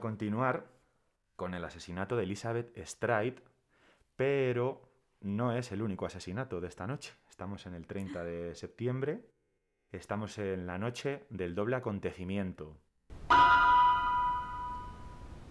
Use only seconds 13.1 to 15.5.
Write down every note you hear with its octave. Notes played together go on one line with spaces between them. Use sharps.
B5 D#6 F6 F#6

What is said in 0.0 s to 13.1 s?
continuar con el asesinato de Elizabeth Stride, pero no es el único asesinato de esta noche. Estamos en el 30 de septiembre estamos en la noche del doble acontecimiento.